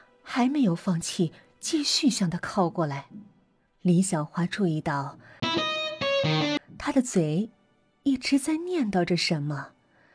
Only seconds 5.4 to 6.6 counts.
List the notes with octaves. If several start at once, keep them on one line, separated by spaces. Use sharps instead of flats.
E4
D#5
C#5
D#3
D4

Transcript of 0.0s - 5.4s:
还没有放弃，继续向他靠过来。李小花注意到